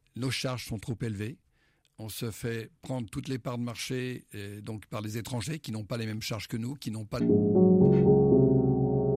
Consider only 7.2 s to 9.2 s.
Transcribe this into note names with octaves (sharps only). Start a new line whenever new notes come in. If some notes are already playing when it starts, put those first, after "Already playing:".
Already playing: A#1
G#2
F#3
C#2
C#2
C3